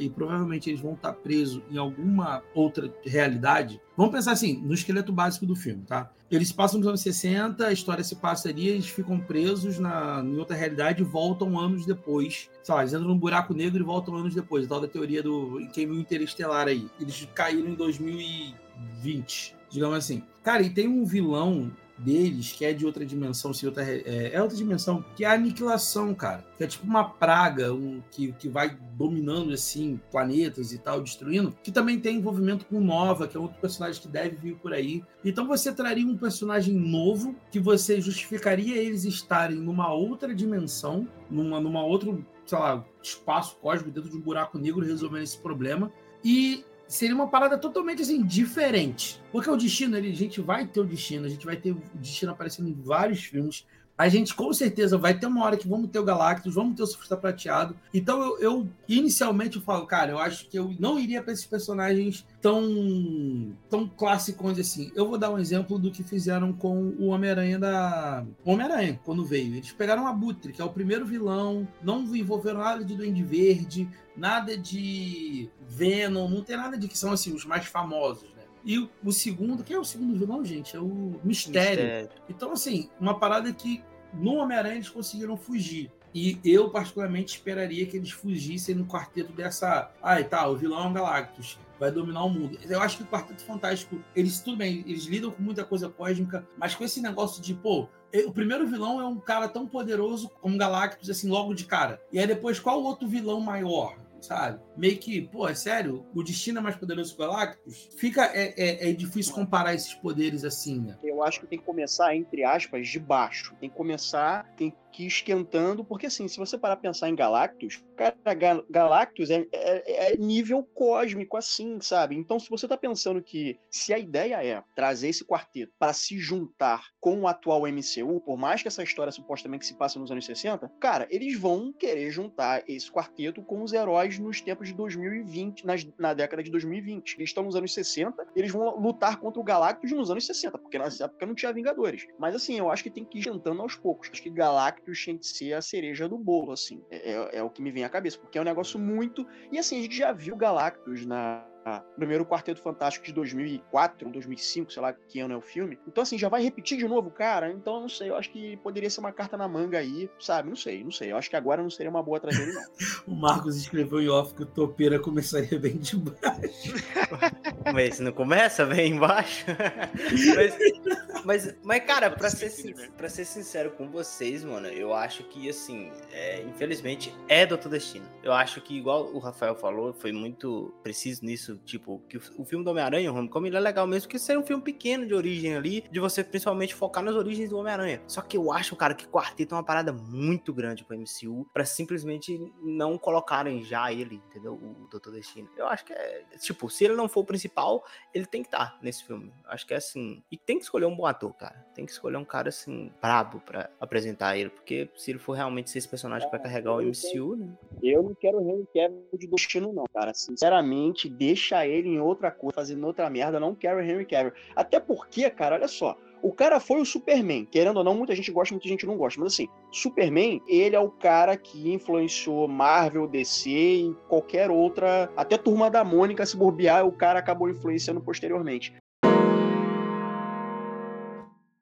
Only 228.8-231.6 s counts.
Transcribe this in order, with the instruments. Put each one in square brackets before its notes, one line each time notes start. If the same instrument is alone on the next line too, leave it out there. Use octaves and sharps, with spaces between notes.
[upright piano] E3 F#3 G#3 A#3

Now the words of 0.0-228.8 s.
e provavelmente eles vão estar presos em alguma outra realidade. Vamos pensar assim, no esqueleto básico do filme, tá? Eles passam nos anos 60, a história se passa ali, eles ficam presos na, em outra realidade e voltam anos depois. Sei lá, eles entram num buraco negro e voltam anos depois. Tal da teoria do quem Interestelar aí. Eles caíram em 2020, digamos assim. Cara, e tem um vilão deles, que é de outra dimensão, se outra, é, é, outra dimensão, que é a aniquilação, cara. Que é tipo uma praga um, que, que vai dominando, assim, planetas e tal, destruindo, que também tem envolvimento com Nova, que é outro personagem que deve vir por aí. Então você traria um personagem novo, que você justificaria eles estarem numa outra dimensão, numa, numa outro, sei lá, espaço cósmico dentro de um buraco negro resolvendo esse problema. E seria uma parada totalmente assim, diferente. Porque o destino, ele, a gente vai ter o destino, a gente vai ter o destino aparecendo em vários filmes. A gente com certeza vai ter uma hora que vamos ter o Galactus, vamos ter o Surfista Prateado. Então eu, eu inicialmente eu falo, cara, eu acho que eu não iria para esses personagens tão tão clássicos assim. Eu vou dar um exemplo do que fizeram com o Homem-Aranha da Homem-Aranha quando veio. Eles pegaram a Abutre, que é o primeiro vilão, não envolveram nada de Duende Verde, nada de Venom, não tem nada de que são assim os mais famosos. E o segundo, quem é o segundo vilão, gente? É o Mistério. Mistério. Então, assim, uma parada que no Homem-Aranha eles conseguiram fugir. E eu, particularmente, esperaria que eles fugissem no quarteto dessa. Ai, tá, o vilão é um Galactus, vai dominar o mundo. Eu acho que o Quarteto Fantástico, eles, tudo bem, eles lidam com muita coisa cósmica, mas com esse negócio de, pô, o primeiro vilão é um cara tão poderoso como Galactus, assim, logo de cara. E aí depois, qual o outro vilão maior? Sabe? Meio que, pô, é sério? O destino é mais poderoso que o Galactus? Fica, é, é, é, difícil comparar esses poderes assim, né? Eu acho que tem que começar, entre aspas, de baixo. Tem que começar, tem que ir esquentando, porque assim, se você parar a pensar em Galactus, cara, Galactus é, é, é, nível cósmico, assim, sabe? Então, se você tá pensando que se a ideia é trazer esse quarteto para se juntar com o atual MCU, por mais que essa história supostamente se passe nos anos 60, cara, eles vão querer juntar esse quarteto com os heróis nos tempos de 2020, nas, na década de 2020. Eles estão nos anos 60, eles vão lutar contra o Galactus nos anos 60, porque nessa época não tinha Vingadores. Mas assim, eu acho que tem que ir jantando aos poucos. Acho que Galactus que ser a cereja do bolo, assim. É, é, é o que me vem à cabeça, porque é um negócio muito. E assim, a gente já viu Galactus na primeiro Quarteto Fantástico de 2004, 2005, sei lá que ano é o filme. Então, assim, já vai repetir de novo, cara? Então, não sei, eu acho que poderia ser uma carta na manga aí, sabe? Não sei, não sei. Eu acho que agora não seria uma boa trazer ele, não. o Marcos escreveu em off que o Topeira começaria bem de baixo. mas não começa bem embaixo? mas, mas, mas, cara, pra ser, pra ser sincero com vocês, mano, eu acho que, assim, é, infelizmente, é Doutor Destino. Eu acho que, igual o Rafael falou, foi muito preciso nisso isso, tipo, que o filme do Homem-Aranha, o Homecoming, ele é legal mesmo, que ser um filme pequeno de origem ali, de você principalmente focar nas origens do Homem-Aranha. Só que eu acho, cara, que Quarteto é uma parada muito grande pro MCU, para simplesmente não colocarem já ele, entendeu? O Doutor Destino. Eu acho que é, tipo, se ele não for o principal, ele tem que estar tá nesse filme. Acho que é assim. E tem que escolher um bom ator, cara. Tem que escolher um cara, assim, brabo para apresentar ele, porque se ele for realmente ser esse personagem para carregar o MCU, né? Eu não quero o Henry Cavill de destino, não, cara. Sinceramente, deixa deixa ele em outra coisa, fazendo outra merda, não quero Henry Cavill. Até porque, cara, olha só, o cara foi o Superman. Querendo ou não, muita gente gosta, muita gente não gosta. Mas assim, Superman, ele é o cara que influenciou Marvel, DC e qualquer outra. Até Turma da Mônica, se bobear, o cara acabou influenciando posteriormente.